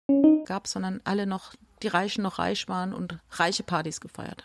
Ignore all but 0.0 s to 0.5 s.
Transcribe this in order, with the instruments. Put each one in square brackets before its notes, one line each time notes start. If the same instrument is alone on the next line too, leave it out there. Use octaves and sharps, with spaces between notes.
[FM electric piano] C#4
D#4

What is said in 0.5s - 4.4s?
gab, sondern alle noch, die Reichen noch reich waren und reiche Partys gefeiert